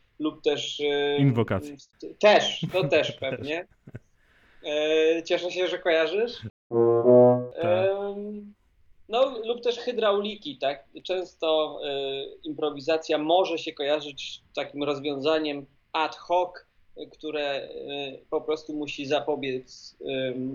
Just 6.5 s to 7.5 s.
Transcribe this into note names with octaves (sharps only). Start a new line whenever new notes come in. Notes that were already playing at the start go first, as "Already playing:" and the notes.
A#2
B2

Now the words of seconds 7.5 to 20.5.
Tak. No lub też hydrauliki, tak? Często y, improwizacja może się kojarzyć z takim rozwiązaniem ad hoc, które y, po prostu musi zapobiec y,